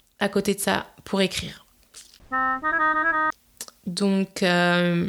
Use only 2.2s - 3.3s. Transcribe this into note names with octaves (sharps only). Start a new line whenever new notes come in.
C4
D#4
E4
D#4
D#4
E4
D#4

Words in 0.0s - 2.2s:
à côté de ça pour écrire.